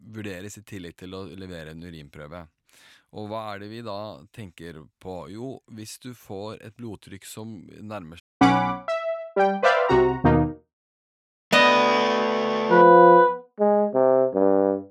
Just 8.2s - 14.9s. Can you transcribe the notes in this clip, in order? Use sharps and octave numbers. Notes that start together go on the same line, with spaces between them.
B1 C#4 F#5 B5 D6
E5
G3 G5
B4 C5 D5 E5 F5 G5
C2 C3 F#4 A#5
D#2 B2 D#3 A#3 D#4
A3 B3 D5 D#5
F3 B4
G#3
C3
G2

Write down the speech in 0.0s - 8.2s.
vurderes i tillegg til å levere en urinprøve. Og hva er det vi da tenker på? Jo, hvis du får et blodtrykk som nærmer